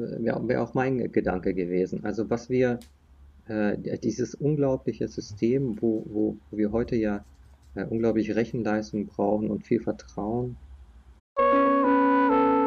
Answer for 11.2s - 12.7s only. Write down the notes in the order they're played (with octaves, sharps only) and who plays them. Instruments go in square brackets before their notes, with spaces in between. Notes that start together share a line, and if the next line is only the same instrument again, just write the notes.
[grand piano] B3 [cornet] C#5
[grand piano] C#4
B3
[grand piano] C#4 [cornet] B4
[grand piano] B3 [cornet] A4